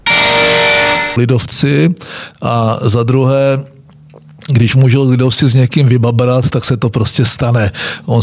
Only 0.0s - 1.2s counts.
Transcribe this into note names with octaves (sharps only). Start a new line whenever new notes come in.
D4 A#4